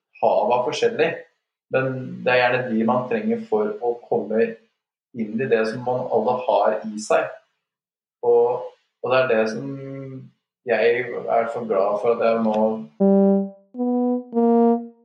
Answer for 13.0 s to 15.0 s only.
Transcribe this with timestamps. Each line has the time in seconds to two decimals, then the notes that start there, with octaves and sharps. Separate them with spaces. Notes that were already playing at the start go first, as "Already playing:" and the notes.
Already playing: G3
13.77 B3
14.34 A#3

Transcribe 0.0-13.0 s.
hav av forskjellig, men det er gjerne de man trenger for å komme inn i det som man alle har i seg. Og, og det er det som jeg er så glad for at jeg nå